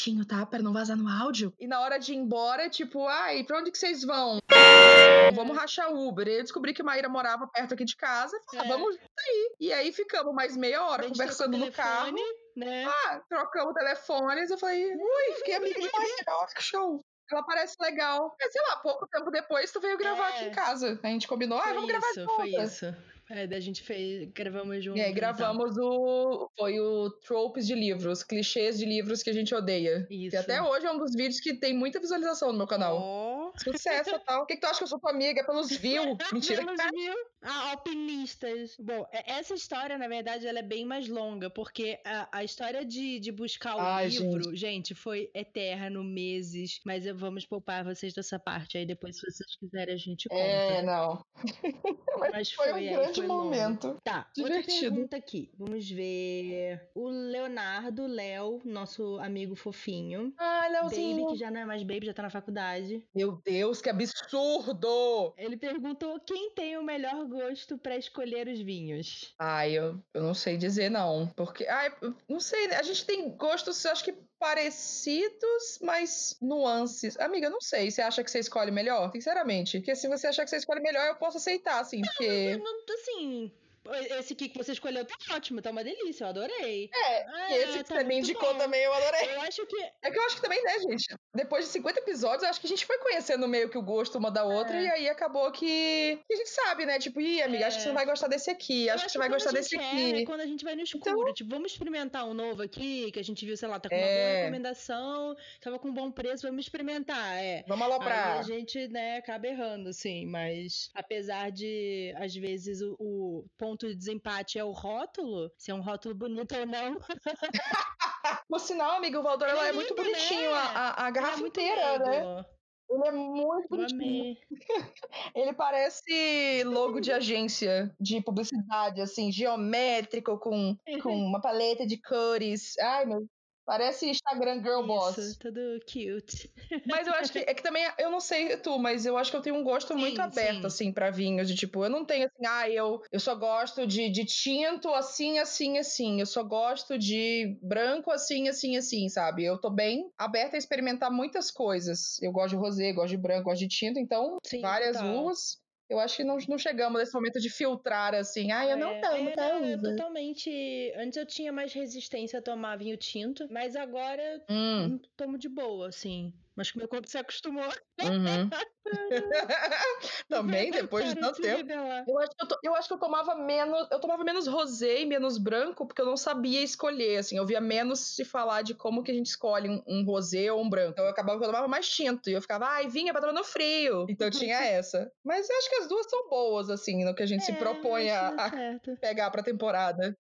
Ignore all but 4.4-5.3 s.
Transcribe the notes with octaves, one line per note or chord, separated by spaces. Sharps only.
A#4 C#5 F6 C7